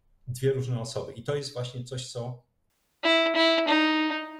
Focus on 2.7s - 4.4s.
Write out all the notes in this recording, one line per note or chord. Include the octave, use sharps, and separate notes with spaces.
E4
E4
D#4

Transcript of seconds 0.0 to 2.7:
dwie różne osoby. I to jest właśnie coś, co